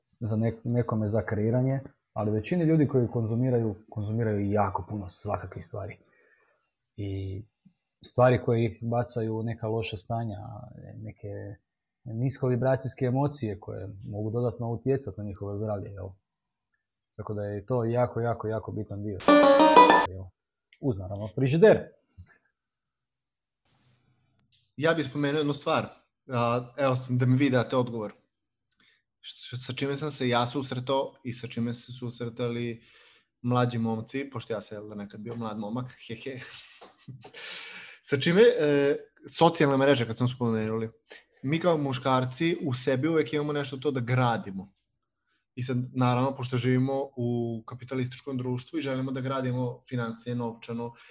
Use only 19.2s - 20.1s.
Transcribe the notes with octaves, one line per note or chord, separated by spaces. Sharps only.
D4
C#4
D#4
B4
A5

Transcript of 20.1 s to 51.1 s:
Jel? Uz naravno frižider. Ja bih spomenuo jednu stvar. Evo, da mi vi date odgovor. Sa čime sam se ja susretao i sa čime se susretali mlađi momci, pošto ja sam da, nekad bio mlad momak, hehe. sa čime, e, socijalne mreže kad smo spomenuli, mi kao muškarci u sebi uvek imamo nešto to da gradimo. I sad, naravno, pošto živimo u kapitalističkom društvu i želimo da gradimo financije novčano,